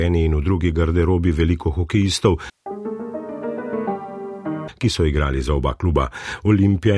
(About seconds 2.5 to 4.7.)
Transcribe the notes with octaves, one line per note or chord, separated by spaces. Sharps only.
G4
G#3 G#4
A3 A4
A#3 A#4
D#4 D#5
D4 D5
A#3 A#4
B3 B4
A3 A4
G3 G4
D#3 D#4